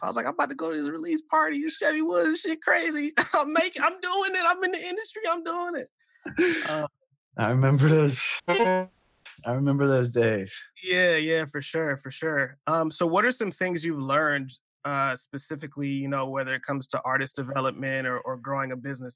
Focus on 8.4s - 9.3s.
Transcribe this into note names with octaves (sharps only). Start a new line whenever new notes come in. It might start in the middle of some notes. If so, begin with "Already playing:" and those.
F3
G4
A#3
F#3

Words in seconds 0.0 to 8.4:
I was like, I'm about to go to this release party in Chevy Woods. Shit, crazy. I'm making. I'm doing it. I'm in the industry. I'm doing it. Uh, I remember those.